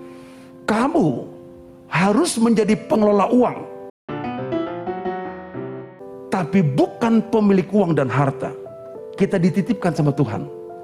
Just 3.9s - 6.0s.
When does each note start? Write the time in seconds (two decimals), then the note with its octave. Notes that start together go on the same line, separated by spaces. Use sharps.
4.09 A#2 D3 D4
4.24 B3
4.38 C3 G3 C4
4.52 E3 E4
4.66 A#2 F3 F4
4.86 F#3 F#4
4.96 G3
5.05 F#3 F#4
5.25 E2
5.54 C3 E3 G3